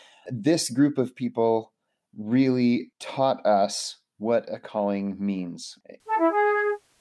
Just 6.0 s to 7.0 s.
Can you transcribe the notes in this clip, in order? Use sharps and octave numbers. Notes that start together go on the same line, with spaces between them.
A4
E4
G#4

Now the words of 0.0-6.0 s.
This group of people really taught us what a calling means.